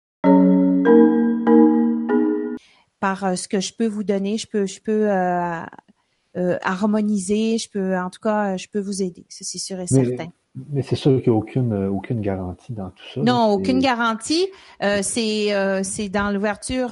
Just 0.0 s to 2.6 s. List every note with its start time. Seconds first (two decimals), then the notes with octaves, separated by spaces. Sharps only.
0.24 F#3 C#4 G#4 C#5
0.85 A#3 D#4 A#4
1.47 A#3 D#4 A#4
2.09 B3 D#4 G#4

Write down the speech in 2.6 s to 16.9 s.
par euh, ce que je peux vous donner, je peux, je peux euh, euh, harmoniser, je peux, en tout cas, je peux vous aider. C'est sûr et certain. Mais c'est sûr qu'il n'y a aucune, aucune garantie dans tout ça. Non, aucune garantie. c'est, c'est dans l'ouverture.